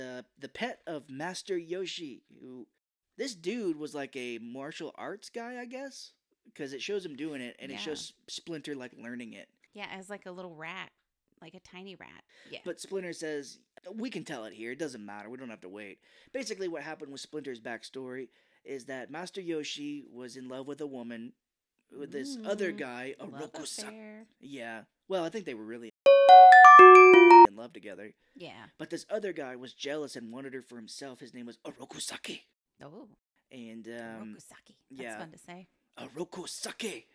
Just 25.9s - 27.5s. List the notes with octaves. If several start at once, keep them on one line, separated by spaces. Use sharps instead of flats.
C#5
F#5
A6
D6
F#4
D7
F4
A#5